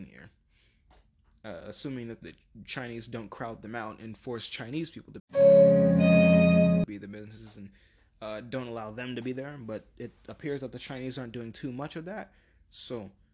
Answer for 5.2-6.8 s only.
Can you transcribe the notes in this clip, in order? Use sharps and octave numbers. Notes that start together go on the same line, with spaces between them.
F2 C#3 F3 G#3 C#5
D#5